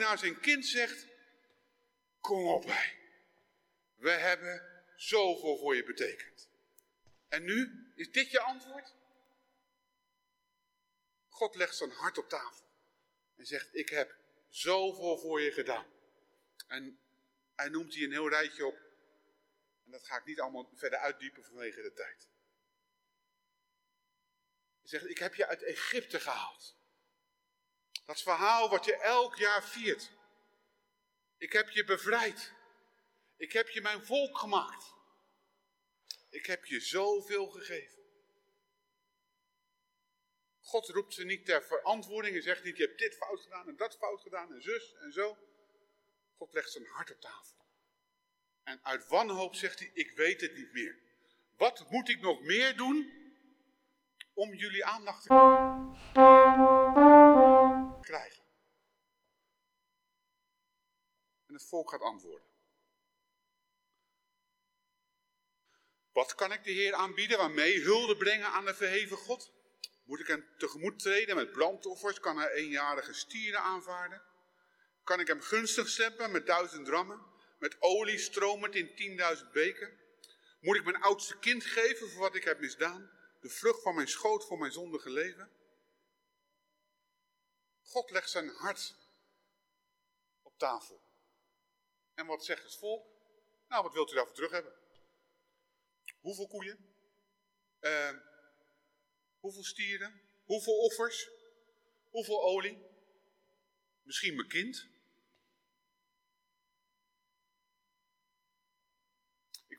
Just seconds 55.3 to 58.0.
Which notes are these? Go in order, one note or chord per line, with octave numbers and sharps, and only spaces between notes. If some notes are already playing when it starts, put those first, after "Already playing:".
Already playing: C4
C4
C4
D4
C4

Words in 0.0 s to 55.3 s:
naar zijn kind zegt, kom op wij. We hebben zoveel voor je betekend. En nu, is dit je antwoord? God legt zijn hart op tafel en zegt, ik heb zoveel voor je gedaan. En hij noemt hier een heel rijtje op. En dat ga ik niet allemaal verder uitdiepen vanwege de tijd. Hij zegt, ik heb je uit Egypte gehaald. Dat verhaal wat je elk jaar viert. Ik heb je bevrijd. Ik heb je mijn volk gemaakt. Ik heb je zoveel gegeven. God roept ze niet ter verantwoording en zegt niet, je hebt dit fout gedaan en dat fout gedaan en zus en zo. God legt zijn hart op tafel. En uit wanhoop zegt hij, ik weet het niet meer. Wat moet ik nog meer doen om jullie aandacht te